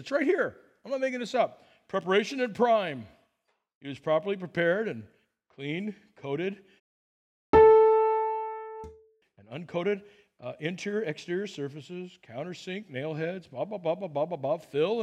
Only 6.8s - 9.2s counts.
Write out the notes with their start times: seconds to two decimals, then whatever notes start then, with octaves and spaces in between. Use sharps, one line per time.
7.53 A4